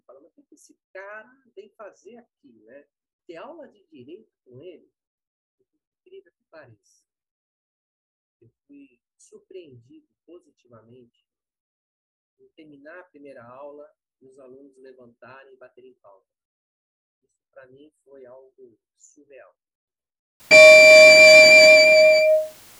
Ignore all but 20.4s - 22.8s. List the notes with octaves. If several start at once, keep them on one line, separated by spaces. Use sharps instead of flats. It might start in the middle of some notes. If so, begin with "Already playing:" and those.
D#5 D7